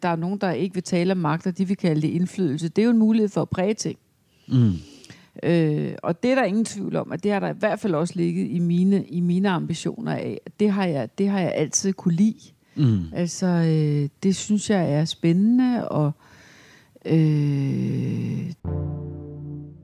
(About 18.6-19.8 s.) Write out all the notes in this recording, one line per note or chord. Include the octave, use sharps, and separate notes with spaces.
F2 D3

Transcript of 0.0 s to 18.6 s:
der er nogen, der ikke vil tale om magt, og de vil kalde det indflydelse. Det er jo en mulighed for at præge ting. Mm. Øh, og det er der ingen tvivl om, at det har der i hvert fald også ligget i mine, i mine ambitioner af. Det har jeg, det har jeg altid kunne lide. Mm. Altså, øh, det synes jeg er spændende, og øh,